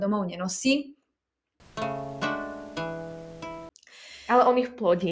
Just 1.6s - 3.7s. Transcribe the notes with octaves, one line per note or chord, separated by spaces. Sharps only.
C#3 A3
G#3 A3 D4 F#4 E5
E3 G#4
E4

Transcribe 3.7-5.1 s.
Ale on ich plodí